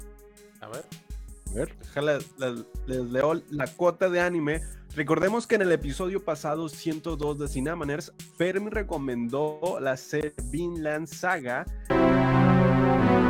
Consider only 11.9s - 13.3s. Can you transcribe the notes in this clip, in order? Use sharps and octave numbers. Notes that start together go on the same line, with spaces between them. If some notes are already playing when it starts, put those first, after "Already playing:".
Already playing: C3 F#3 C4 E4
C3 F#3 C4
A2 F#3 B3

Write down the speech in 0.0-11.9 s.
A ver. A ver. Déjala- la- les leo la cuota de anime. Recordemos que en el episodio pasado 102 de Cinemaners, Fermi recomendó la serie Vinland Saga